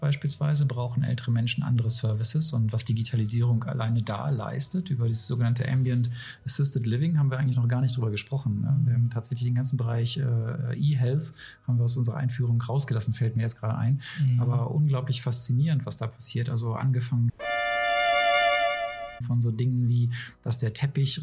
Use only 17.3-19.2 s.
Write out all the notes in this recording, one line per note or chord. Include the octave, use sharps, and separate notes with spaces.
D5 F5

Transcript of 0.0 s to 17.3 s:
beispielsweise brauchen ältere Menschen andere Services und was Digitalisierung alleine da leistet, über das sogenannte Ambient Assisted Living haben wir eigentlich noch gar nicht drüber gesprochen. Ne? Wir haben tatsächlich den ganzen Bereich äh, E-Health haben wir aus unserer Einführung rausgelassen, fällt mir jetzt gerade ein. Mhm. Aber unglaublich faszinierend, was da passiert. Also angefangen